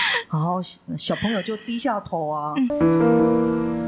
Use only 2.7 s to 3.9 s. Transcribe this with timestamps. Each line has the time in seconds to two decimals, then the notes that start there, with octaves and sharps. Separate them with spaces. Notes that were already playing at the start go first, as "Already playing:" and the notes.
Already playing: D4
2.80 E3
3.00 A#3
3.20 E3